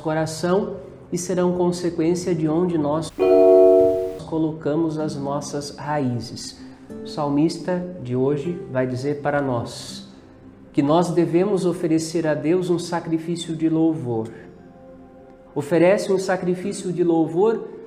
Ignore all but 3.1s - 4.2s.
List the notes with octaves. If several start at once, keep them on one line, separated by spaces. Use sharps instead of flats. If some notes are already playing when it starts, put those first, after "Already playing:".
D4 F#4 A#4 E5